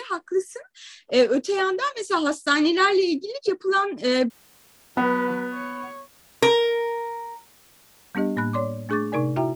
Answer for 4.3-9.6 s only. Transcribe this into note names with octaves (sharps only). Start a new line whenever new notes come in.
F#3 B3 B4
C#5
A#4
G3 B3 D4 G4 D#5
A2 A#3 B5 F#6
C#5 D5 C6 D6
A3 D4 G#4 C#6 D6 A6
C3 D#4 A#4 D5 G#5
E4 F#4 E5 G5 A#5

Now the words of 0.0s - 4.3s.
haklısın. Ee, öte yandan mesela hastanelerle ilgili yapılan e,